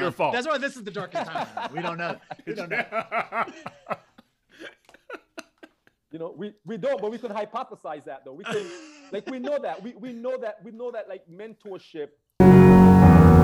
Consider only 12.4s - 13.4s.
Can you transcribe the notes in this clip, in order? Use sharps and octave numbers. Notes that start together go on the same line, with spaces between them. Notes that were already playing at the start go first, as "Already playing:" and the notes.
Already playing: F#1 C#3 F#3
F#1
F#1
F#1
E2
F#1